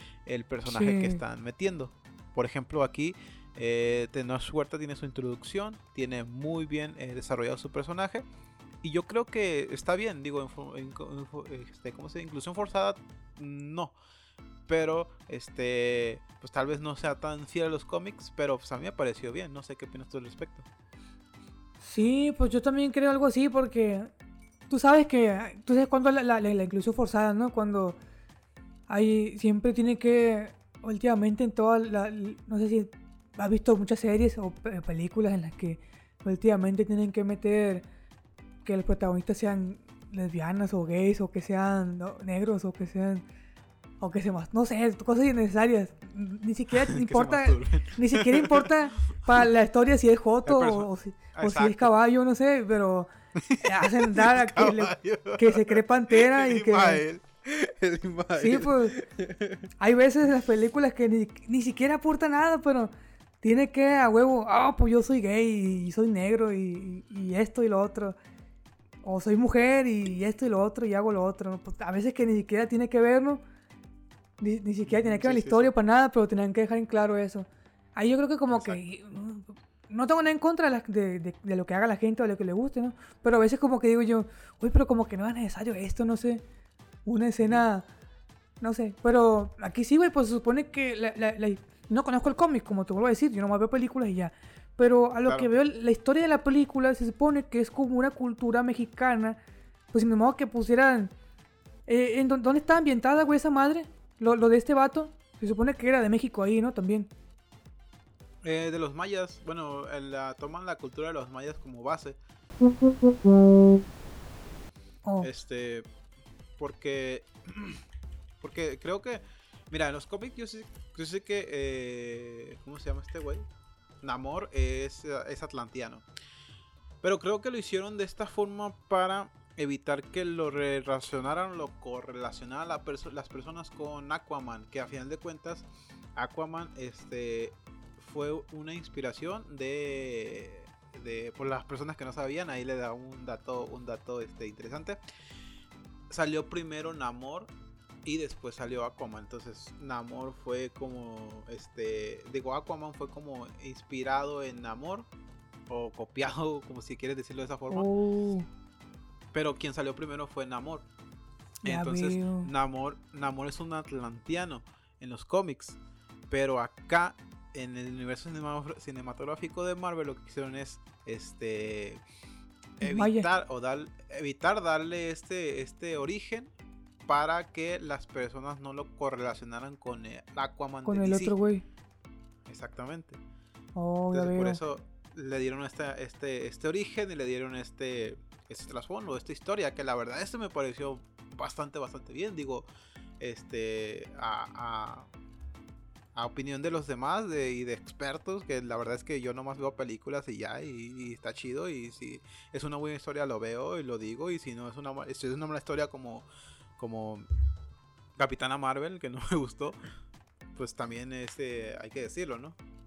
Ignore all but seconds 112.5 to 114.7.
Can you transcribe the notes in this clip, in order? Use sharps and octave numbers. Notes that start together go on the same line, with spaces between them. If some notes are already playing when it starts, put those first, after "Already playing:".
B3
C4
B3
G3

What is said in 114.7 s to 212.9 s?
Oh. Este. Porque. Porque creo que. Mira, en los cómics yo sé, que. Eh, ¿Cómo se llama este güey? Namor es, es atlantiano. Pero creo que lo hicieron de esta forma para evitar que lo relacionaran, lo correlacionaran las personas con Aquaman. Que a final de cuentas, Aquaman este, fue una inspiración de, de. Por las personas que no sabían, ahí le da un dato, un dato este, interesante. Salió primero Namor y después salió Aquaman. Entonces Namor fue como, este, digo, Aquaman fue como inspirado en Namor o copiado, como si quieres decirlo de esa forma. Oh. Pero quien salió primero fue Namor. Entonces Namor, Namor es un atlantiano en los cómics, pero acá en el universo cinematográfico de Marvel lo que hicieron es este evitar o dar, evitar darle este, este origen para que las personas no lo correlacionaran con el Aquaman. Con el otro güey. Exactamente. Oh, por eso le dieron este, este, este origen y le dieron este, este trasfondo, esta historia, que la verdad este me pareció bastante, bastante bien. Digo, este, a, a, opinión de los demás y de expertos, que la verdad es que yo nomás veo películas y ya, y, está chido. Y si es una buena historia, lo veo y lo digo. Y si no es una, si es una mala historia como como Capitana Marvel, que no me gustó, pues también este, hay que decirlo, ¿no?